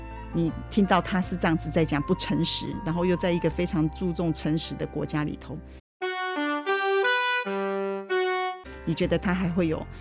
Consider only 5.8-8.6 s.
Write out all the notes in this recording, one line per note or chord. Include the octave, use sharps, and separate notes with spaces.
F#4
D4
G4
B4
G3
F#4